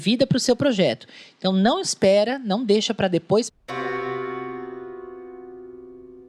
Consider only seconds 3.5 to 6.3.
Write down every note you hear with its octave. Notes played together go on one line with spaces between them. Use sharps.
C3 B3 F4 F#4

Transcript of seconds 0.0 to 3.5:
vida para o seu projeto. Então, não espera, não deixa para depois.